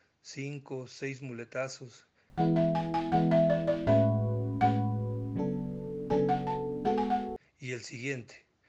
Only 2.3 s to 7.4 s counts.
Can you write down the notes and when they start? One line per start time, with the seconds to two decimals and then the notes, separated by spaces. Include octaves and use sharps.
2.38 E3 G#3 B3 E4 F#5
2.56 E5
2.75 G#5
2.94 G#5
3.12 E3 G#3 B3 E4 F#5
3.31 E5
3.50 D5
3.67 D5
3.87 A2 G#3 C#4 F#4 B4 E5
4.61 A2 G#3 C#4 F#4 B4 F#5
5.36 C#3 F#3 B3 D4 A4
6.10 C#3 F#3 B3 D4 A4 G#5
6.29 F#5
6.47 A5
6.85 G#3 B3 F#4 A4 F#5
6.98 G#5
7.10 F#5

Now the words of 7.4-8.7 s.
y el siguiente.